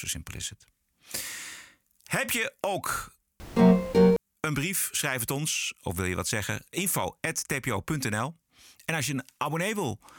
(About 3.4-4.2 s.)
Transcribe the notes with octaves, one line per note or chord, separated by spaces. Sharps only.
C3 F#3 A#3 C5
C3 F#3 A#3 A#4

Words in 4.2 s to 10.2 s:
een brief? Schrijf het ons. Of wil je wat zeggen? info.tpo.nl En als je een abonnee wil